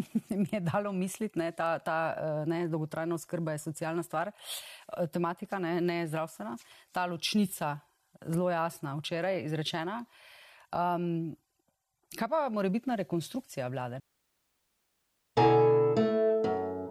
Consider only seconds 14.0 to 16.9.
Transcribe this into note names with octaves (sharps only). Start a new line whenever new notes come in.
B2 D3 E4 A4 G#5 A#5
A3
F#2